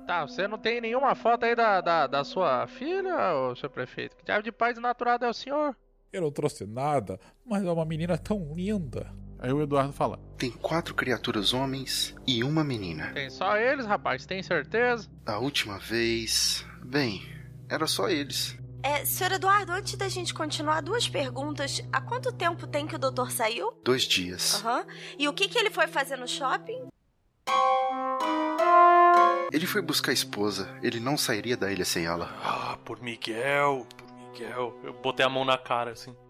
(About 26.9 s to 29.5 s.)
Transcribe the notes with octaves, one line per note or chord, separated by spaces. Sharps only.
C5 G5 C#6
C4
D#4 B4 D6
F4 E5 C6
C5 C#5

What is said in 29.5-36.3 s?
Ele foi buscar a esposa. Ele não sairia da ilha sem ela. Ah, por Miguel, por Miguel. Eu botei a mão na cara, assim.